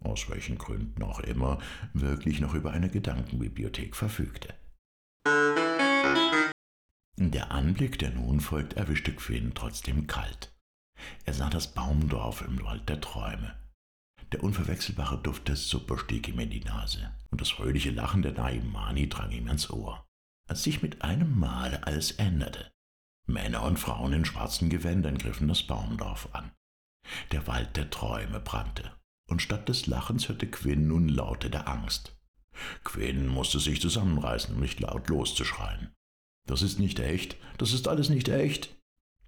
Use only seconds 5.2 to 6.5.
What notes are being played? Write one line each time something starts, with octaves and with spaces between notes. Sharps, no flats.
D3
E3
C#4
C#2
E4
D#3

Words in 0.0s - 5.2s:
aus welchen Gründen auch immer, wirklich noch über eine Gedankenbibliothek verfügte.